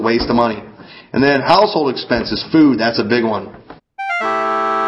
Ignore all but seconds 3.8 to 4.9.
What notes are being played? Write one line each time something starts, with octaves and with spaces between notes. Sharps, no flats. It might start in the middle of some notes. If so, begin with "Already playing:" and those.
G5
F5
A3 E4 G4 E5